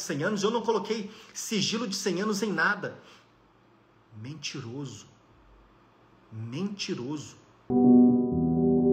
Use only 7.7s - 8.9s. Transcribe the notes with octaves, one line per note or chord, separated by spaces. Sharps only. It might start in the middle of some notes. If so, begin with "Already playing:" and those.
Already playing: B2 G3 B3
B2
B2
E2
G3
G3